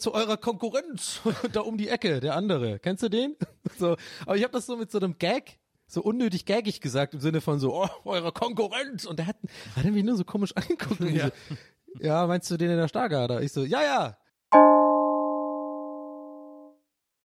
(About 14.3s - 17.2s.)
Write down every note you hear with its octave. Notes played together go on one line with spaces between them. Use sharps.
D4 C5 D#5 G#5 A5 C6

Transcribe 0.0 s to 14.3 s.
zu eurer Konkurrenz da um die Ecke, der andere. Kennst du den? So, aber ich habe das so mit so einem Gag so unnötig gaggig gesagt im Sinne von so, oh, eure Konkurrenz. Und der hat, hat er mich nur so komisch angeguckt. Und ja. So, ja, meinst du den in der Stargarder? Ich so, ja, ja.